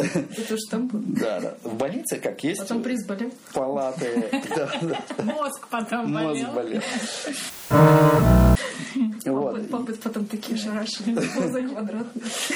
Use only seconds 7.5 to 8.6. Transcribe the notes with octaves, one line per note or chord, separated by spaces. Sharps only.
D3 D#3
B1 A3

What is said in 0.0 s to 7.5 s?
это же там было. Да, да. В больнице как есть Потом приз болел. палаты. Мозг потом Мозг болел. болел.